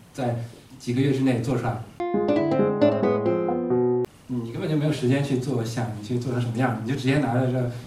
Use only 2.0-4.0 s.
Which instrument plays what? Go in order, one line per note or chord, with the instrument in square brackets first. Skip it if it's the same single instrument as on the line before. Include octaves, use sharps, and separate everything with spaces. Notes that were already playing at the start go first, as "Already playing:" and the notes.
Already playing: [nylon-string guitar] F4
[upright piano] G#3
[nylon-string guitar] D4
[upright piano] D3 [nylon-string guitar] E4
[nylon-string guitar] C4
[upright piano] G#3
[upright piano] A2 [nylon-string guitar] D4
[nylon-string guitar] C4
[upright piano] G#3 [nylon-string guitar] B3
[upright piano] F3 [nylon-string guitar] C4
[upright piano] B3
B2